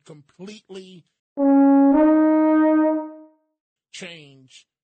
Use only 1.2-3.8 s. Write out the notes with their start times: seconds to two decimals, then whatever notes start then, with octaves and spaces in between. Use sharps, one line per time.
1.38 C#4
1.93 D#4